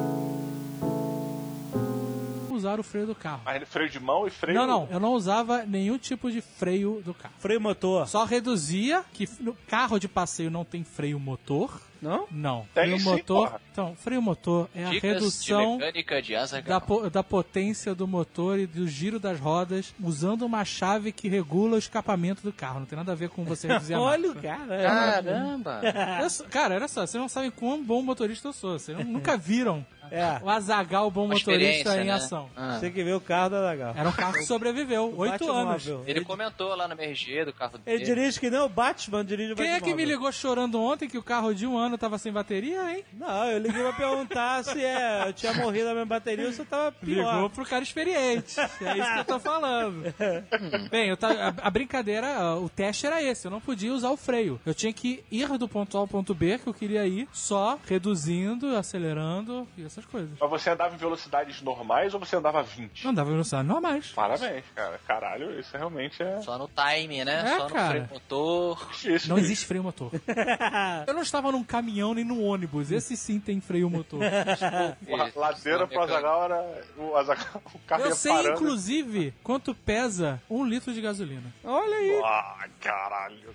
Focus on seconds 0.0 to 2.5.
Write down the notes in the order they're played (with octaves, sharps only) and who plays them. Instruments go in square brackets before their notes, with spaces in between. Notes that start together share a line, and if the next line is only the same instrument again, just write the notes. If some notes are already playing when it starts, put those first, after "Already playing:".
Already playing: [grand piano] C#3 E3 A3 F#5
C#3 E3 A3
B2 G#3 C4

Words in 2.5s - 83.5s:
usar o freio do carro. Mas freio de mão e freio. Não, não, eu não usava nenhum tipo de freio do carro. freio motor. Só reduzia, que no carro de passeio não tem freio motor. Não? Não. Tem freio sim, motor. porra. Então, freio motor é a Dicas redução de mecânica de da, Azaghal. po- da potência do motor e do giro das rodas usando uma chave que regula o escapamento do carro. Não tem nada a ver com você reduzir a Olha o cara. Caramba! Eu cara, olha só, vocês não sabem quão bom motorista eu sou. Vocês nunca viram É. o Azagal bom Uma motorista experiência, em né? ação. Ah. Tem que ver o carro da Zagal. Era um carro que sobreviveu. Oito anos. Ele comentou lá no MRG do carro Ele dele. dirige que nem o Batman dirige o Quem é que me ligou chorando ontem que o carro de um ano tava sem bateria, hein? Não, eu liguei pra perguntar se é, eu tinha morrido a minha bateria ou se eu tava pior. Ligou pro cara experiente. É isso que eu tô falando. Bem, eu ta- a, a brincadeira, o teste era esse. Eu não podia usar o freio. Eu tinha que ir do ponto A ao ponto B, que eu queria ir, só reduzindo, acelerando. E assim, essas coisas. Mas você andava em velocidades normais ou você andava a 20? Não dava velocidade normais. Parabéns, cara. Caralho, isso realmente é. Só no time, né? É, Só no cara. freio motor. Isso. Não existe freio motor. Eu não estava num caminhão nem num ônibus. Esse sim tem freio motor. La- Ladeira pro Azagal era. O, Azaghal, o carro Eu sei, parando. inclusive, quanto pesa um litro de gasolina. Olha aí. Ah, caralho,